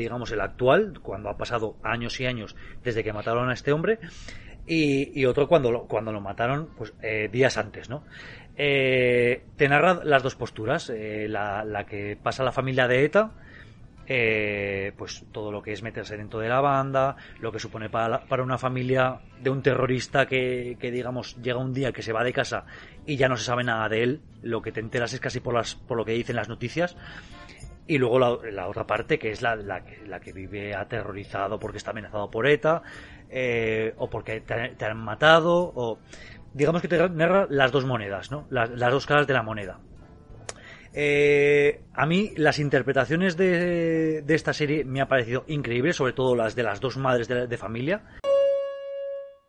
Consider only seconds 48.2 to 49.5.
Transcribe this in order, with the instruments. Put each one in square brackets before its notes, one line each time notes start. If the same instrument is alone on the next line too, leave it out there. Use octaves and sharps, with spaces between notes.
[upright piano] C#5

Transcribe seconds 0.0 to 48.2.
digamos el actual, cuando ha pasado años y años desde que mataron a este hombre y, y otro cuando lo, cuando lo mataron pues eh, días antes, ¿no? Eh, te narra las dos posturas, eh, la, la que pasa la familia de ETA, eh, pues todo lo que es meterse dentro de la banda, lo que supone para, la- para una familia de un terrorista que, que, digamos llega un día que se va de casa y ya no se sabe nada de él, lo que te enteras es casi por las por lo que dicen las noticias y luego la, otra parte que es la, la, que, la que vive aterrorizado porque está amenazado por ETA eh, o porque te, te han matado o digamos que te narra las dos monedas, ¿no? Las, las dos caras de la moneda. Eh, a mí las interpretaciones de, de esta serie me ha parecido increíbles, sobre todo las de las dos madres de, de familia,